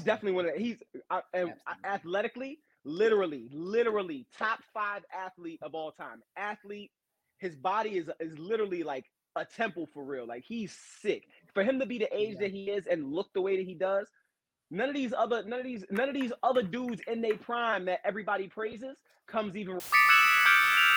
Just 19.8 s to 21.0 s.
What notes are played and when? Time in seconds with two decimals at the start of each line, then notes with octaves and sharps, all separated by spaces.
19.92 D6 D#6 A6 B6 C#7 D7
20.09 E6 F#6 G#6 C#7 E7 F#7
20.46 D6 F6 G6 G#6 D7
20.77 F7